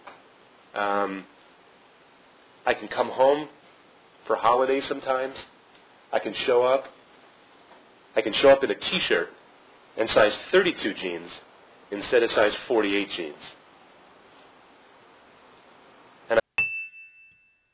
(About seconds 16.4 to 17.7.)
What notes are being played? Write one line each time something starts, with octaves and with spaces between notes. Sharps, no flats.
E7